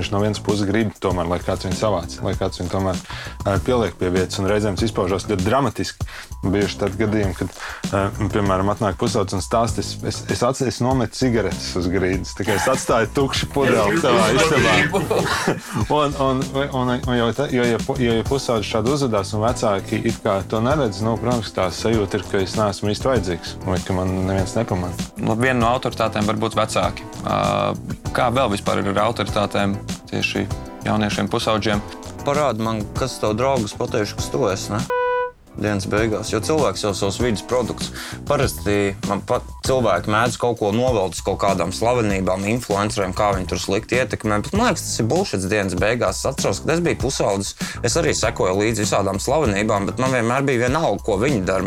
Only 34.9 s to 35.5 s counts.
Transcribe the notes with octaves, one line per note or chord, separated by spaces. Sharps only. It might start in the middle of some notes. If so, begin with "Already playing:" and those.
Already playing: B4